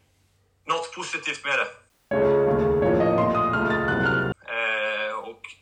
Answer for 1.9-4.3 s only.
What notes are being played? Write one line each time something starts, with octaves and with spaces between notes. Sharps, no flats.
C#2 C#3 A3 C#5
D#2 C#3 A3
A2 F3 A#3 C#5
D#5
A#2 A3 C6
D#6
C#2 C#3 A3 F6
A6
C2 C3 F#3 A#3 F#6
F6